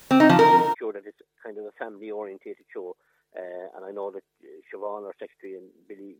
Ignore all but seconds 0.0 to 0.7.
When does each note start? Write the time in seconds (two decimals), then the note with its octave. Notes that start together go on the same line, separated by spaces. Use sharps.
0.11 C4
0.20 D#4
0.29 F3
0.39 A#4